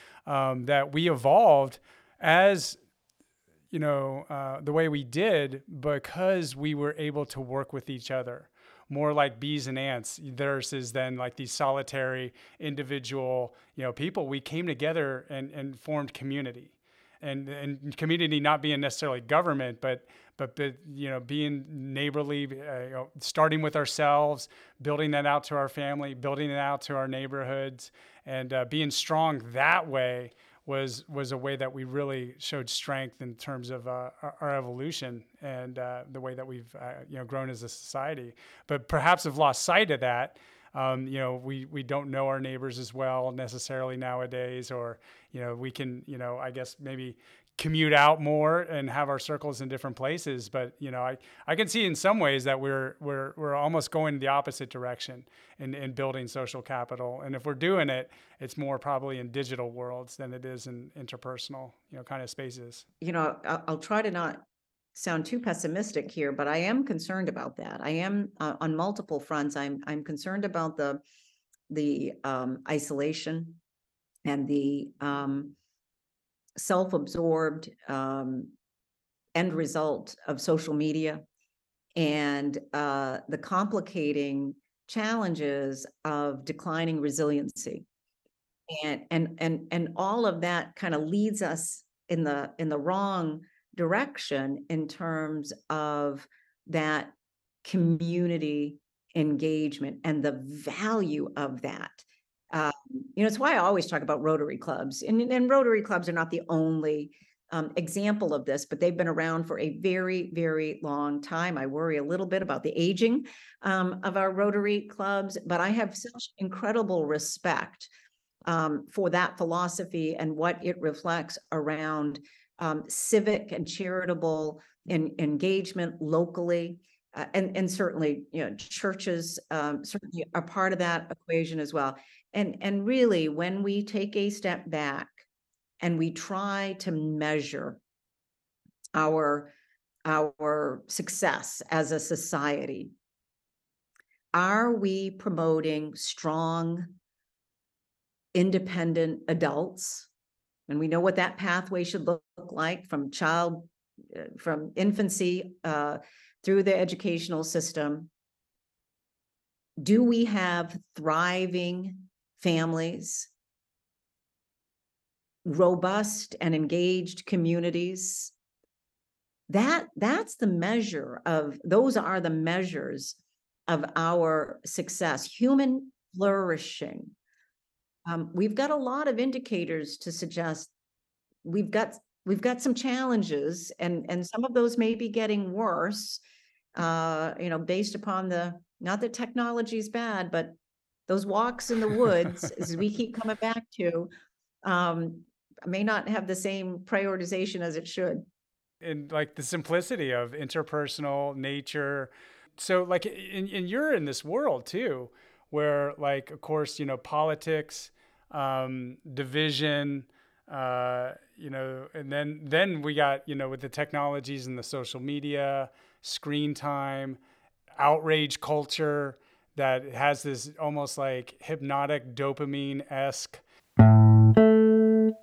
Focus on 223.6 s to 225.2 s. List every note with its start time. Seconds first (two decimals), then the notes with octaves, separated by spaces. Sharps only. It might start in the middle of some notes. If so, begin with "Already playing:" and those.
223.79 A2
224.37 A3